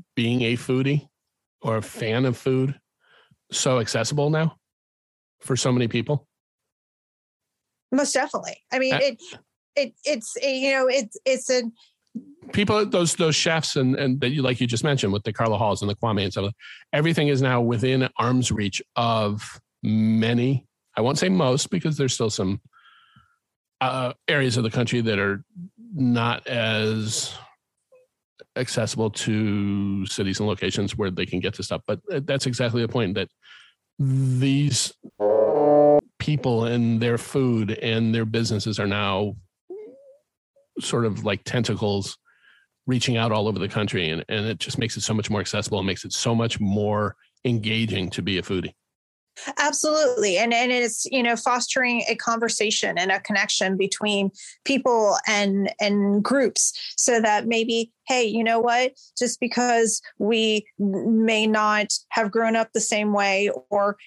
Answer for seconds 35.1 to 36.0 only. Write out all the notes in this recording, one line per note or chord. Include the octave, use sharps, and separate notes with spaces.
G#2
A2
D#3
D3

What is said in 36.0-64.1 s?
people and their food and their businesses are now sort of like tentacles reaching out all over the country and, and it just makes it so much more accessible and makes it so much more engaging to be a foodie Absolutely. And and it's, you know, fostering a conversation and a connection between people and and groups so that maybe hey, you know what? Just because we may not have grown up the same way or